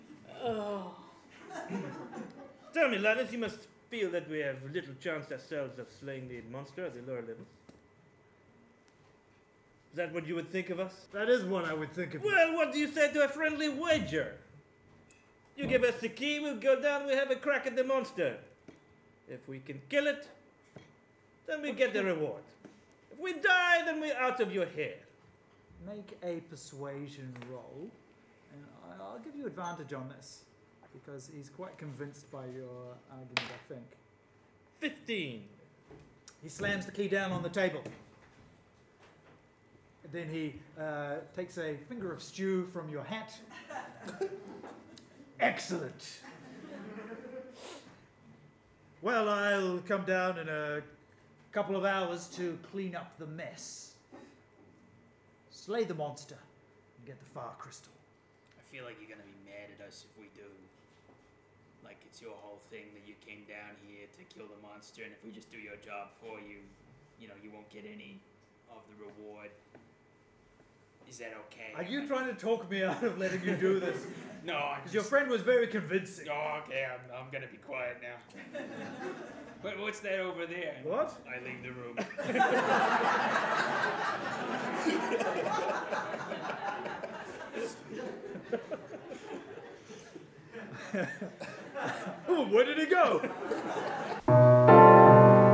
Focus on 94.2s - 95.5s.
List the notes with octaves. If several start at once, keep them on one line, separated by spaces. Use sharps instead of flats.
B2
G3 C4 F4 A4
B2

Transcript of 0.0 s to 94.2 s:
Ugh. Tell me, Lannis, you must feel that we have little chance ourselves of slaying the monster at the lower levels. Is that what you would think of us? That is what I would think of. Well, what do you say to a friendly wager? You give us the key, we'll go down, we'll have a crack at the monster. If we can kill it, then we get the reward. If we die, then we're out of your hair. Make a persuasion roll, and I'll give you advantage on this because he's quite convinced by your argument. I think 15. he slams the key down on the table. Then he uh, takes a finger of stew from your hat. Excellent. Well, I'll come down in a couple of hours to clean up the mess. Slay the monster and get the fire crystal. I feel like you're gonna be mad at us if we do. Like it's your whole thing that you came down here to kill the monster, and if we just do your job for you, you know, you won't get any of the reward. Is that okay? Are you trying to talk me out of letting you do this? No, I'm Because your friend was very convincing. Oh, okay. I'm, I'm gonna be quiet now. But what's that over there? What? I leave the room. Oh, where did he go?